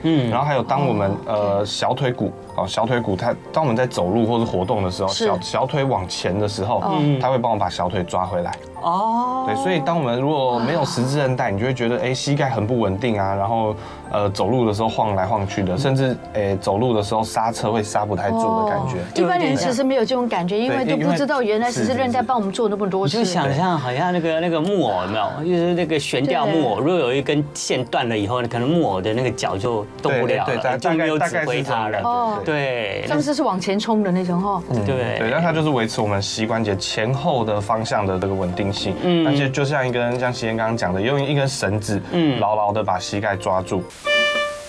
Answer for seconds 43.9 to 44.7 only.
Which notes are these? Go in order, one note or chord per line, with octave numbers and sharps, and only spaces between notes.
D5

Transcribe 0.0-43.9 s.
嗯，然后还有当我们呃小腿骨哦，小腿骨它当我们在走路或是活动的时候，小小腿往前的时候，他会帮我把小腿抓回来。哦，对，所以当我们如果没有十字韧带，你就会觉得哎膝盖很不稳定啊，然后呃走路的时候晃来晃去的，甚至哎走路的时候刹车会刹不太住的感觉。一般人其实没有这种感觉，因为都不知道原来十字韧带帮我们做那么多事。就想象好像那个那个木偶有没有？就是那个悬吊木偶，如果有一根线断了以后，可能木偶的那个脚就动不了了，就没有指挥它了。哦，对，上次是往前冲的那种哈。对对，那它就是维持我们膝关节前后的方向的这个稳定性。嗯，而且就像一根像希刚刚讲的，用一根绳子，嗯，牢牢的把膝盖抓住。